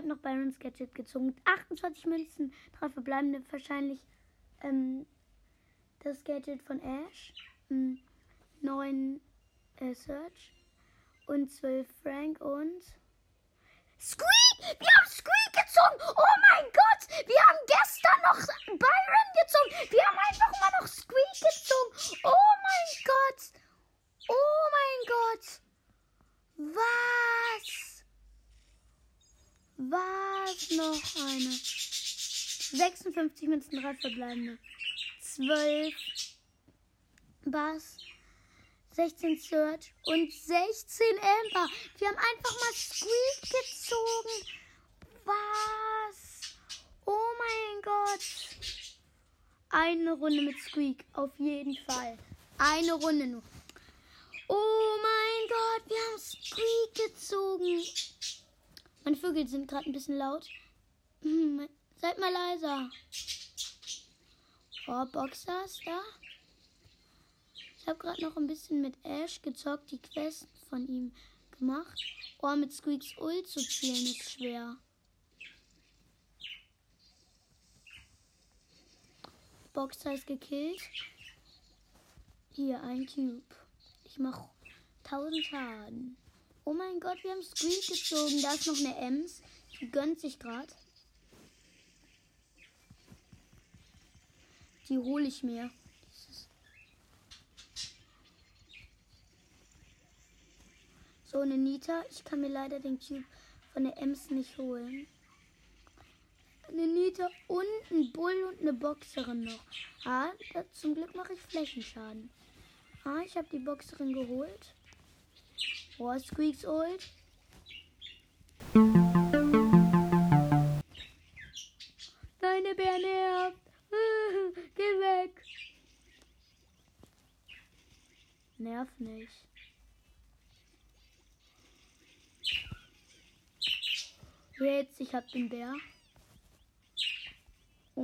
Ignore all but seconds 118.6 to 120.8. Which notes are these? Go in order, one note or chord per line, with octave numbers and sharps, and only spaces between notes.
A3
F3
F3
D4
A3
F3
F3
F3
D3
D3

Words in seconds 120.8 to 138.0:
Deine Bär nervt. Geh weg. Nerv nicht. Jetzt, ich hab den Bär. Oh